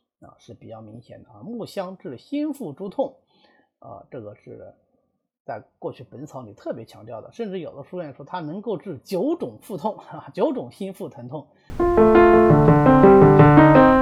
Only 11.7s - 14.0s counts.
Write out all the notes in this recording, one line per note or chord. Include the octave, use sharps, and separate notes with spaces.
F4
A3
F4
A3
D3
D3
C4
G3
D3
D3
D#4
C4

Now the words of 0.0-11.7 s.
啊是比较明显的啊。木香治心腹诸痛啊，这个是在过去本草里特别强调的，甚至有的书院说它能够治九种腹痛啊，九种心腹疼痛。